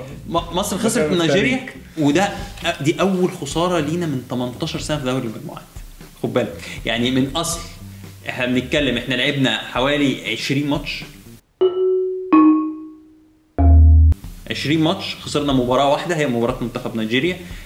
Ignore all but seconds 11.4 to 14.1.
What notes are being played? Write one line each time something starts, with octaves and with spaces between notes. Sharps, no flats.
F#4
D#4
D#2